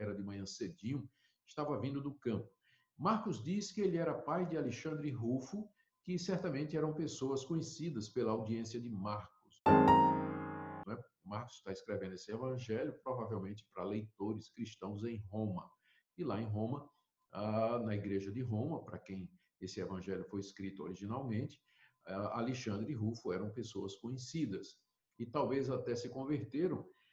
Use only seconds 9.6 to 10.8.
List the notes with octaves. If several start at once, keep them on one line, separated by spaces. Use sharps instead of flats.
F#2 D#3 G#3 C4 A5
A#5